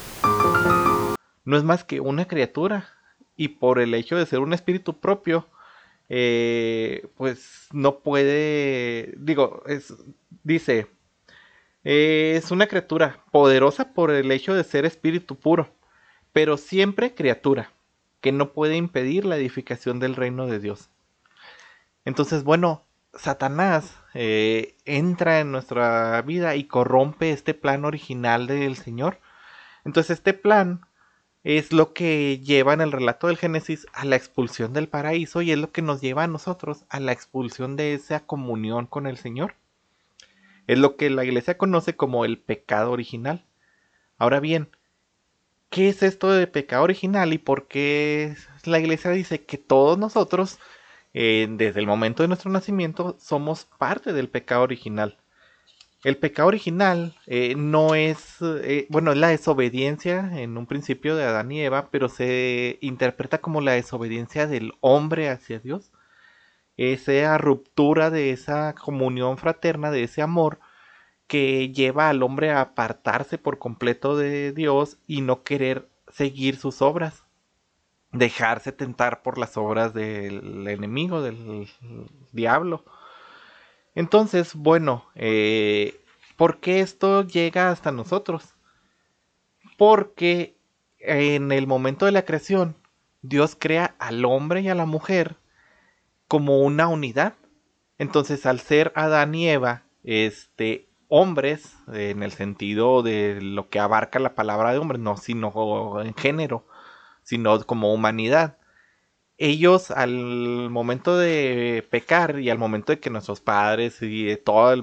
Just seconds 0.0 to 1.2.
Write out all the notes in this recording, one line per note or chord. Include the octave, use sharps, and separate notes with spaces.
G#2 D6
F3 D6
F6
F3 D#6
G#2 D6